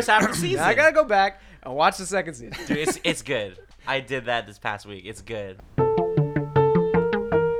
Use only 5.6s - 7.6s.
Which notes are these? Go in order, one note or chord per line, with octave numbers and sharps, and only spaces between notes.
C3 A4
F3
D3
D3
C#3 A4
F3
F3 A#4
G#3
E3 A#4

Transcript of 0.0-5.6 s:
First half of the season. I gotta go back and watch the second season Dude, it's it's good. I did that this past week. It's good.